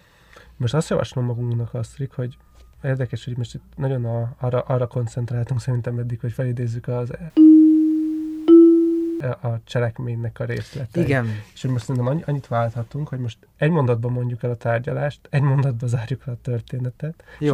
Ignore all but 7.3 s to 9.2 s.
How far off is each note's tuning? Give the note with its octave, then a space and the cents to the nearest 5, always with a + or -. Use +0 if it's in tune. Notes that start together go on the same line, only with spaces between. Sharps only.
D#4 +10
E4 +20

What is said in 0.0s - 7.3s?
Most azt javaslom magunknak, Asztrik, hogy érdekes, hogy most itt nagyon a, arra, arra koncentráltunk szerintem eddig, hogy felidézzük az,